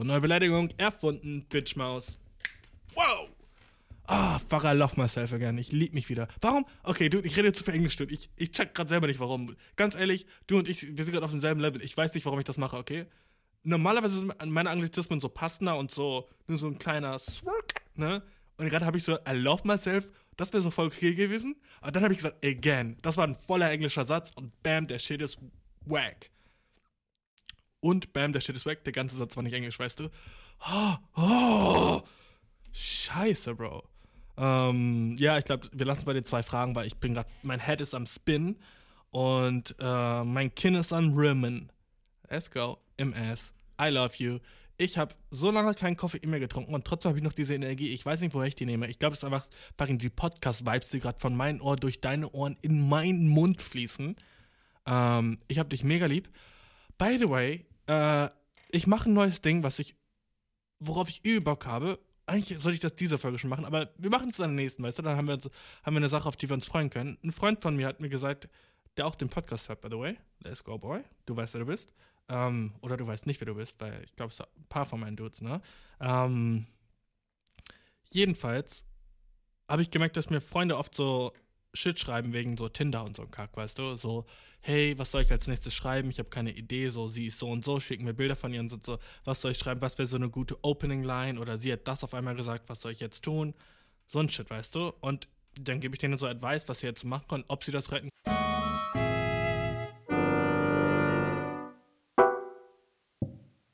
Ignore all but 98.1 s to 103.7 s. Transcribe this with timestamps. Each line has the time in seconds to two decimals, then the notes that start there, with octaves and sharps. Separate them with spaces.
98.27 D#2 G#3 A3 D#5 F#5 C#6
98.62 E6
98.95 G#1 F2 A#2 C4 G#4 E5
100.10 G1 F2 F#3 B3 D4 A#4
102.18 F#4 G4 B4 E5 F#5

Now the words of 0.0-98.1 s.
Neue Beleidigung erfunden, Bitch Maus. Wow. Ah, fuck, I love myself again. Ich lieb mich wieder. Warum? Okay, du, ich rede zu viel Englisch, du. Ich, ich check gerade selber nicht, warum. Ganz ehrlich, du und ich, wir sind gerade auf demselben Level. Ich weiß nicht, warum ich das mache, okay? Normalerweise sind meine Anglizismen so passender und so, nur so ein kleiner Swerk, ne? Und gerade habe ich so, I love myself, das wäre so voll okay gewesen. Aber dann habe ich gesagt, again. Das war ein voller englischer Satz und bam, der Shit ist wack. Und bam, der Shit ist wack. Der ganze Satz war nicht englisch, weißt du? Oh, oh, scheiße, Bro. Ähm, ja, ich glaube, wir lassen bei den zwei Fragen, weil ich bin gerade, mein Head ist am Spin und äh, mein Kinn ist am Rimmen. Let's go. Im Ass. I love you. Ich habe so lange keinen Kaffee mehr getrunken und trotzdem habe ich noch diese Energie. Ich weiß nicht, woher ich die nehme. Ich glaube, es ist einfach fucking die Podcast-Vibes, die gerade von meinen Ohren durch deine Ohren in meinen Mund fließen. Ähm, ich habe dich mega lieb. By the way, äh, ich mache ein neues Ding, was ich, worauf ich übel Bock habe. Eigentlich sollte ich das diese Folge schon machen, aber wir machen es dann nächsten, weißt du? Dann haben wir, uns, haben wir eine Sache, auf die wir uns freuen können. Ein Freund von mir hat mir gesagt, der auch den Podcast hört, by the way. Let's go, boy. Du weißt, wer du bist. Ähm, oder du weißt nicht, wer du bist, weil ich glaube, es sind ein paar von meinen Dudes, ne? Ähm, jedenfalls habe ich gemerkt, dass mir Freunde oft so Shit schreiben wegen so Tinder und so ein Kack, weißt du? So, hey, was soll ich als nächstes schreiben? Ich habe keine Idee, so, sie ist so und so, schicken mir Bilder von ihr und so, was soll ich schreiben? Was wäre so eine gute Opening-Line? Oder sie hat das auf einmal gesagt, was soll ich jetzt tun? So ein Shit, weißt du? Und dann gebe ich denen so Advice, was sie jetzt machen können, ob sie das retten